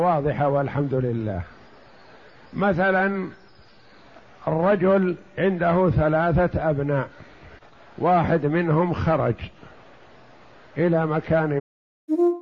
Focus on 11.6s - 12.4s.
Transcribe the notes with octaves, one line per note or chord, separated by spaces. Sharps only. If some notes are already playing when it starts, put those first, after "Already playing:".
D#4
F4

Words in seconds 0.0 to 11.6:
واضحة والحمد لله. مثلا الرجل عنده ثلاثة أبناء واحد منهم خرج إلى مكان